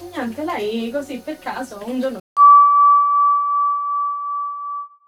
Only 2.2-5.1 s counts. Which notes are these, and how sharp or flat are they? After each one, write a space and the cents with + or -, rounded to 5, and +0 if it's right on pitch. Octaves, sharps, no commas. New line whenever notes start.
D6 -30